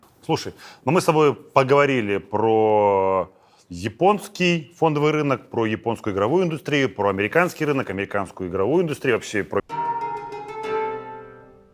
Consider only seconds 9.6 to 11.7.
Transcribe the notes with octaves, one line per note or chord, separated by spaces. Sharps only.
C3 D#3 G3 A#4
A#4
G#4
G#4
G#4
A4
B2 G3 C4 A4